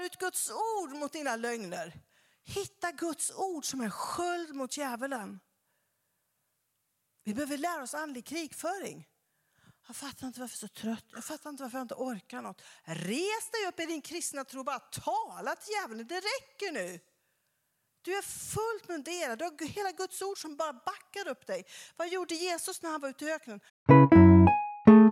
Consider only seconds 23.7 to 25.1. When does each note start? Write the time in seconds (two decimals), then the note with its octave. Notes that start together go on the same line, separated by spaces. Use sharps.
23.89 C#3 E4 B4
24.12 F#2 E4
24.47 G#5
24.87 A3 G#4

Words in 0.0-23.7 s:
ut Guds ord mot dina lögner. Hitta Guds ord som en sköld mot djävulen. Vi behöver lära oss andlig krigföring. Jag fattar inte varför jag är så trött. Jag fattar inte varför jag inte orkar något. Res dig upp i din kristna tro. Bara tala till djävulen. Det räcker nu. Du är fullt munderad. Du har hela Guds ord som bara backar upp dig. Vad gjorde Jesus när han var ute i öknen?